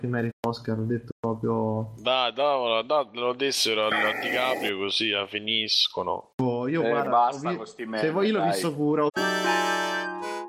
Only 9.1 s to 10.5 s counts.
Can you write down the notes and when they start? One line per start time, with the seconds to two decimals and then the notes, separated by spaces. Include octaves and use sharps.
9.16 F#3 D#4 G4 A4 D5 E5 G6
9.44 F4 G#5 A#5
10.21 G#3 B4